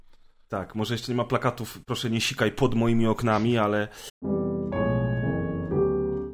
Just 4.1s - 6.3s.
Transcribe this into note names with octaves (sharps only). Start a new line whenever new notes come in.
F2 C3 E3 G3 B3
B1 A2 F3 G#3 C#5
F#1 F2 C#3 E3
D2 C#3 F#3 B3 G4